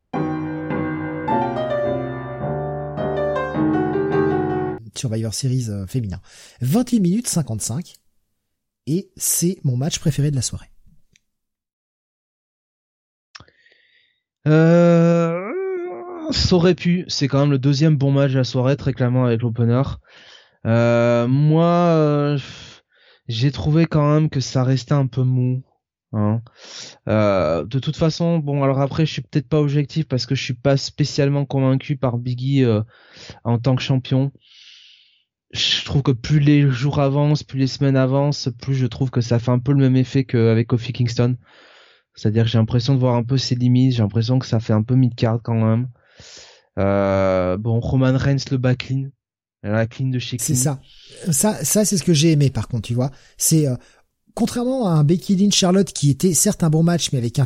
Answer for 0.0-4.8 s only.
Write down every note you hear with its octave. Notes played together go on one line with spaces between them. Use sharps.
G1 F#2 D#3 G5
G1 F#2 D#3
C2 A#2 F#3 A#3 A5
G5
D#5
D5
C2 A#2 F#3 A#3
D2 D3 G3 A#3
D2 D3 G3 A#3 D#5
D5
C5
F#1 F#2 D#3 A3 D#4
F#4
G4
F#1 F#2 D#3 A3 G4
F#4
F#4